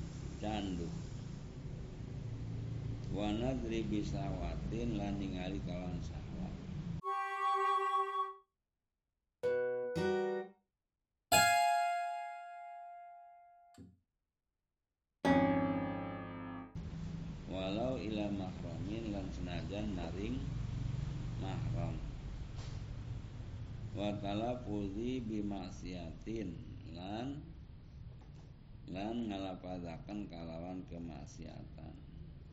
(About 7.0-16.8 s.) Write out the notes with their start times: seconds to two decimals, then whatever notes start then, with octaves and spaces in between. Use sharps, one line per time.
7.03 G4 C#6
9.43 B2 B4
9.96 G3 F#4 A#4
11.32 F5 G#5
15.25 G#1 F2 C#4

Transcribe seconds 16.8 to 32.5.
walau ila mahramin lan senajan naring mahram wa talafuzi bimaksiatin. Lan lan ngalapazaken kalawan kemaksiatan.